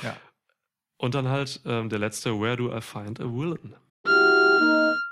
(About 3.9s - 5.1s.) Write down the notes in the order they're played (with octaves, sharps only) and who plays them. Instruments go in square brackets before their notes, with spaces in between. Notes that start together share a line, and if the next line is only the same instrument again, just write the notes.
[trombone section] E4 F#4 G4 [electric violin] F6
[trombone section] A#3 D#4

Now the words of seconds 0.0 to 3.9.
Ja. Und dann halt ähm, der letzte, Where do I find a villain?